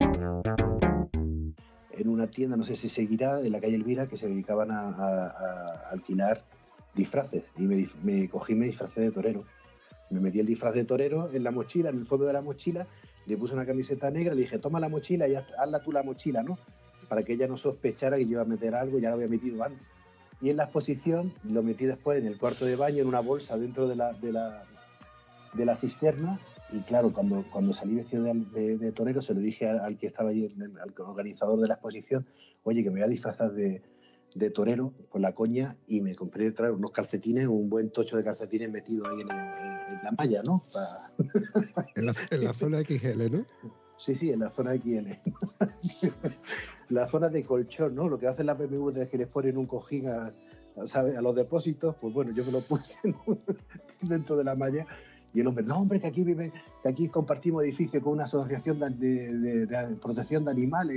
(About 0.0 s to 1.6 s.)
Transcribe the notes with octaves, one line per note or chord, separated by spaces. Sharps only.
F1 D#2 G3 C#4
F2
A2
E1 F#2 A2
D2 F3 F#3 G#3
D#2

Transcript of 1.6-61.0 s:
en una tienda, no sé si seguirá, en la calle Elvira, que se dedicaban a, alquilar disfraces. Y me, me cogí me disfracé de torero. Me metí el disfraz de torero en la mochila, en el fondo de la mochila, le puse una camiseta negra, le dije, toma la mochila y hazla tú la mochila, ¿no? Para que ella no sospechara que yo iba a meter algo, ya lo había metido antes. Y en la exposición lo metí después en el cuarto de baño, en una bolsa dentro de la, de la, de la cisterna. Y claro, cuando, cuando salí vestido de, torero, se lo dije al, que estaba allí, al organizador de la exposición, oye, que me voy a disfrazar de, de torero por la coña y me compré traer unos calcetines, un buen tocho de calcetines metido ahí en, la malla, ¿no? en, la, en, la, zona XL, ¿no? Sí, sí, en la zona XL. la zona de colchón, ¿no? Lo que hacen las BMW es que les ponen un cojín a, a los depósitos, pues bueno, yo me lo puse dentro de la malla y el hombre, no, hombre, que aquí vive, que aquí compartimos edificio con una asociación de, de protección de animales